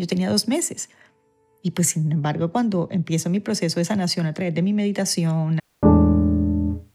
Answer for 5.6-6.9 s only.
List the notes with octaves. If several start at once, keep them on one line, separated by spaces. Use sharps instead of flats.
E2 A2 G#3 D4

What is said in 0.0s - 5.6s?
Yo tenía dos meses. Y pues sin embargo, cuando empiezo mi proceso de sanación a través de mi meditación,